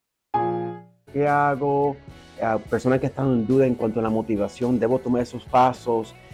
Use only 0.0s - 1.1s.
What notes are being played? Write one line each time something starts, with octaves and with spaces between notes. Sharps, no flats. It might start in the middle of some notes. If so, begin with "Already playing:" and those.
A#2 F3 G#4 G#5